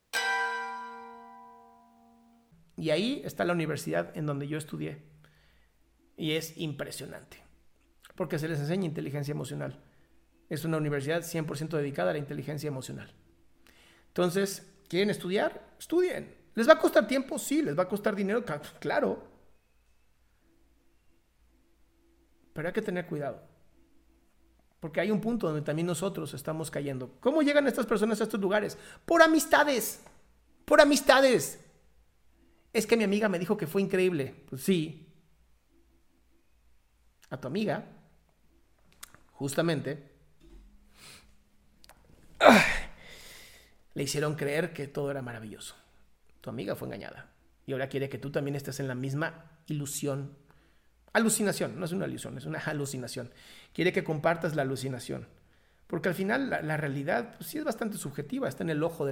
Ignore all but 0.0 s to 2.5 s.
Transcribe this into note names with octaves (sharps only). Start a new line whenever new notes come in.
A#3 G5 B5